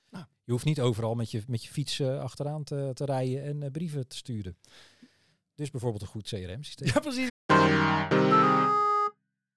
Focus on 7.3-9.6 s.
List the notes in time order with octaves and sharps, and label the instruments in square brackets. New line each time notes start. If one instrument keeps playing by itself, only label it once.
[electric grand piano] F#2 D#3 G3 [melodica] C5
[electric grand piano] C3 D#3 G3 C4
[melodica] A4
G#4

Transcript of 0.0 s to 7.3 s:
Nou. Je hoeft niet overal met je, met je fiets eh, achteraan te, te rijden en eh, brieven te sturen. Dus bijvoorbeeld een goed CRM-systeem. Ja, precies.